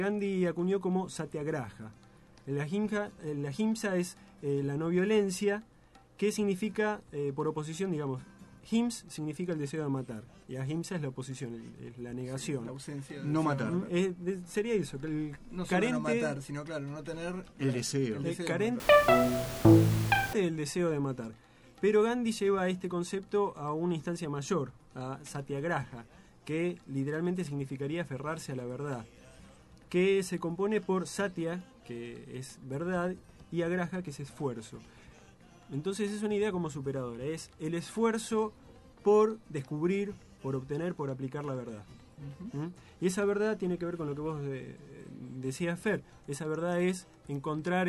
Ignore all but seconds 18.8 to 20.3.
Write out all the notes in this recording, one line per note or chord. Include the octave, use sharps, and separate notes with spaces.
D5
B2 E5
A2 E3
G5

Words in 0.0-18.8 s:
Gandhi acuñó como satyagraha. El ahimsa, el ahimsa es eh, la no violencia, que significa, eh, por oposición, digamos, hims significa el deseo de matar, y ahimsa es la oposición, es la negación. La ausencia de No deseo. matar. Eh, de- sería eso, el No solo carente, no matar, sino claro, no tener El deseo. el el deseo de carente